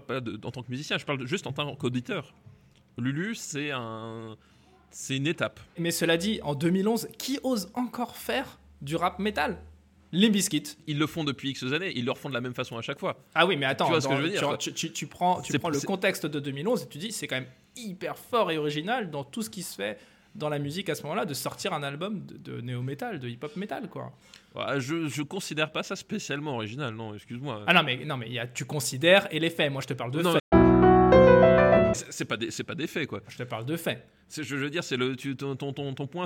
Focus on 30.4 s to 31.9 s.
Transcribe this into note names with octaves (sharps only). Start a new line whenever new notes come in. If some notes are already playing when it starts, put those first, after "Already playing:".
B1 B2 F#3 E4
F#4
B1 B2 F#3 C5
B4
E5
D5
A2 F#3 E5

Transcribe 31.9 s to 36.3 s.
faits. c'est c'est pas des, c'est pas des faits quoi. Je te parle de faits. Je veux dire, c'est le tu- ton, ton, ton, point,